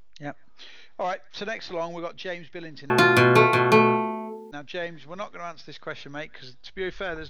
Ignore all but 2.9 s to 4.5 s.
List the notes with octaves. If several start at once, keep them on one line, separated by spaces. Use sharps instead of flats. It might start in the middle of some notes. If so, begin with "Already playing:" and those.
Already playing: B2 A3
F4
B2
A3
B2
A3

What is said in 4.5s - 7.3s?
Now, James, we're not going to answer this question, mate, because to be fair, there's